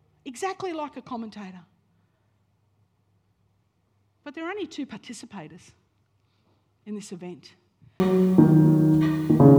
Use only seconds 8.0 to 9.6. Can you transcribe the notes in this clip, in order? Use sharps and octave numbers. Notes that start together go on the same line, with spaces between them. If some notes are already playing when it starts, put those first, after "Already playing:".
Already playing: F#3
D#3
D#3
C#3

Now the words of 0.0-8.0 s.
Exactly like a commentator. But there are only two participators in this event